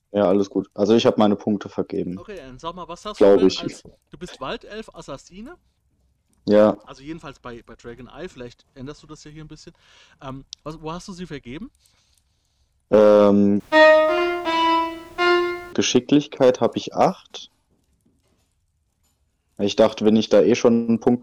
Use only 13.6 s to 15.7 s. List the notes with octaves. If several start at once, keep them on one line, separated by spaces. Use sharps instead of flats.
D#4
F4
E4
F4